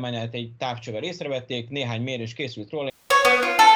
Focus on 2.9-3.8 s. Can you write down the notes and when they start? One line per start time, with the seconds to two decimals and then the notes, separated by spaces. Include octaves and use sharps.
3.10 C#5
3.25 B3
3.43 F4
3.59 A4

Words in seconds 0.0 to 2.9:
menet egy távcsővel észrevették, néhány mérés készült róla,